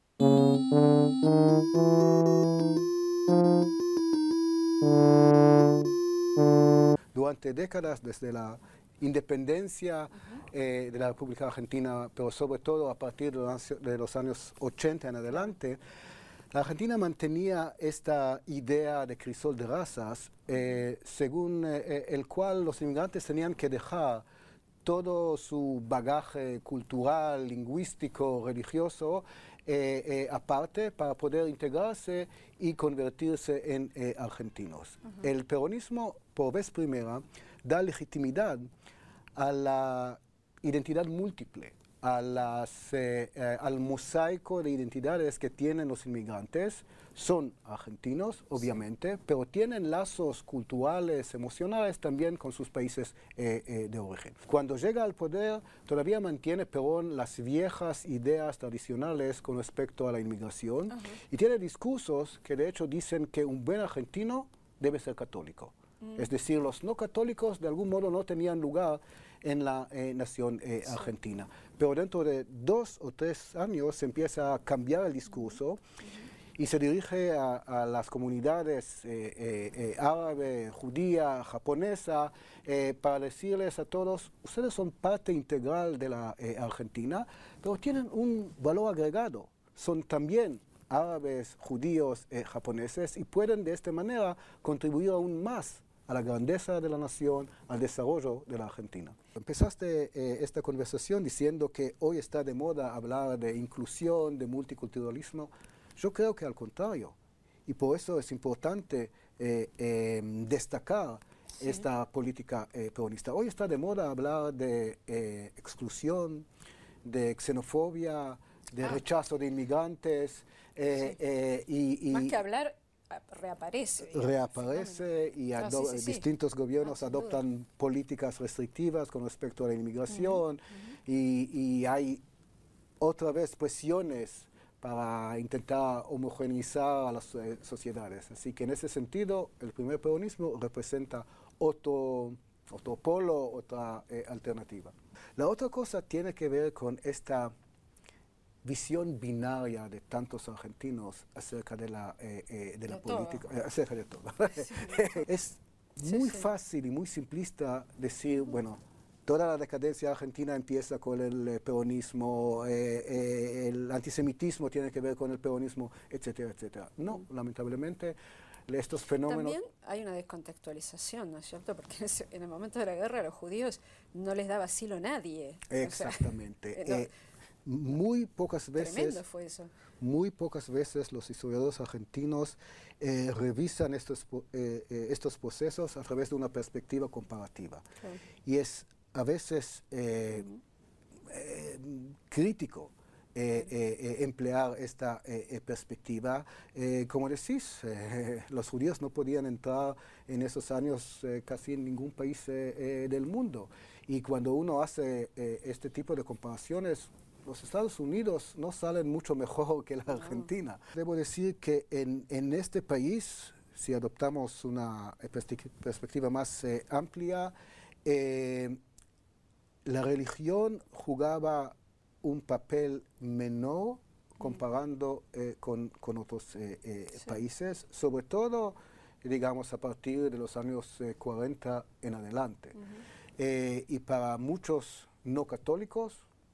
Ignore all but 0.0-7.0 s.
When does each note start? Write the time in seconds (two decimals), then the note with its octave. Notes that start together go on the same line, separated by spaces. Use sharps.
0.20 C#3 A#3
0.37 B3
0.54 C4
0.71 D3
1.23 D#3 D4
1.48 E4
1.75 E3 F4
2.00 F#4
2.25 F#4
2.43 E4
2.60 D#4
2.77 F4
3.28 F3 D#4
3.45 D#4
3.62 E4
3.80 F4
3.97 E4
4.13 D#4
4.31 E4
4.82 D3
5.34 E4
5.59 F4
5.85 F4
6.37 D3